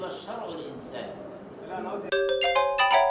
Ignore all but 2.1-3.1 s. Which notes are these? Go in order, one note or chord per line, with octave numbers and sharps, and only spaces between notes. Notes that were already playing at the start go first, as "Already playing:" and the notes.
G4 C#5 G6
C5
C5 F5 C7 F7
C5 C#5 G#5 C6
G5 B5 D#6 A6 E7
C#5 E5 F#5 G5 A#5 B5